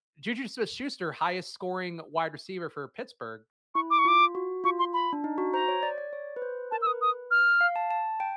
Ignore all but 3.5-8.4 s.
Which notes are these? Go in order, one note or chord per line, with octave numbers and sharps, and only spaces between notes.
E4 C#6
D6
C#6
F4 D6
F#4
F4 C#6
C6
B5
D4
D#4
F#4
C5 A#5
C#5
D5
D5
C#5
B4
C5
A#4 A5
E6
B4 D#6
D#6
F6
F5
A5
A5
G5